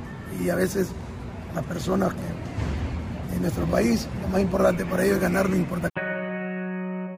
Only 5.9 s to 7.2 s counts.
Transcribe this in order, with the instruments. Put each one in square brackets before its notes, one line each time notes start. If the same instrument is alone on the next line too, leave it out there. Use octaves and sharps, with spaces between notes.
[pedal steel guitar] F#3 C#5 D#5 F#5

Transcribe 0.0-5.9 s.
Y a veces las personas que en nuestro país, lo más importante para ellos es ganar, no importa